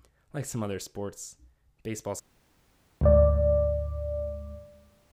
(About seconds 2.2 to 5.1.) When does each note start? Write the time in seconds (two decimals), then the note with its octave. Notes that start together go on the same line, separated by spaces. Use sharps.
3.01 D2 G#2 D5